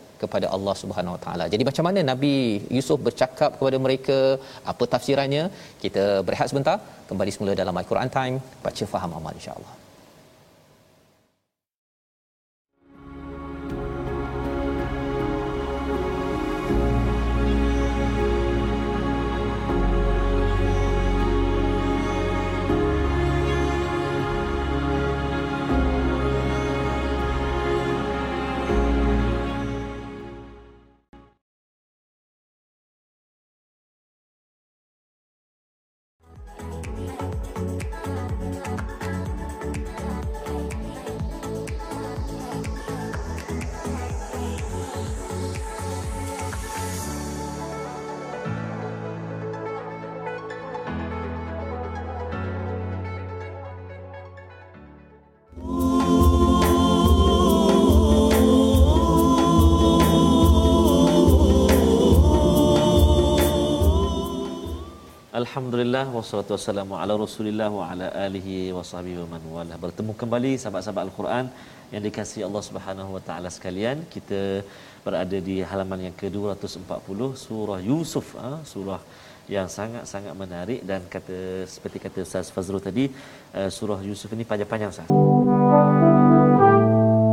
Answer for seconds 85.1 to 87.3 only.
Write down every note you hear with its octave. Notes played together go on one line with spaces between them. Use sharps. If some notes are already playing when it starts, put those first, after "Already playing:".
Already playing: D3 G3 B3
D3 G3 B3
D4
E4
E4
A2 A3 G4